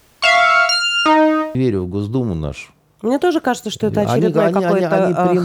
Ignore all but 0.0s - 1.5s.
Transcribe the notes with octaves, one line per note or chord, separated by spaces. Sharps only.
E5 F5 C#6
F6
D#4